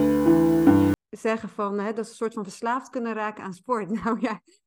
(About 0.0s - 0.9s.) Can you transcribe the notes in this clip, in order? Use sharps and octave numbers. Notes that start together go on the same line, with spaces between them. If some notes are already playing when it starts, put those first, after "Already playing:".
Already playing: D2 B4
E3
G2